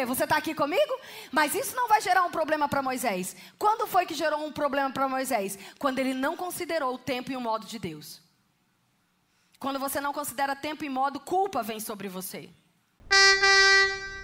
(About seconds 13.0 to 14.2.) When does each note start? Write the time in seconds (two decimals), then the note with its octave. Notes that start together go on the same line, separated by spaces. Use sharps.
13.11 G4
13.43 G4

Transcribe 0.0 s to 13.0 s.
Você está aqui comigo? Mas isso não vai gerar um problema para Moisés. Quando foi que gerou um problema para Moisés? Quando ele não considerou o tempo e o modo de Deus. Quando você não considera tempo e modo, culpa vem sobre você.